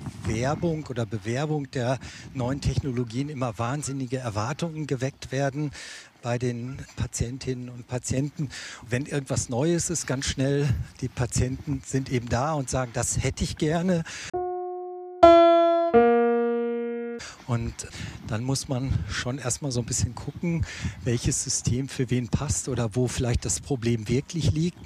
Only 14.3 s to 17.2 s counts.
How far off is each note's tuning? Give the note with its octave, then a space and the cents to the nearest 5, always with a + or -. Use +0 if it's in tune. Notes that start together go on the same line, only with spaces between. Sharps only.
F#4 -45
E4 +40
A#3 +20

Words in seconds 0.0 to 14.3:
Werbung oder Bewerbung der neuen Technologien immer wahnsinnige Erwartungen geweckt werden bei den Patientinnen und Patienten. Wenn irgendwas Neues ist, ganz schnell, die Patienten sind eben da und sagen, das hätte ich gerne.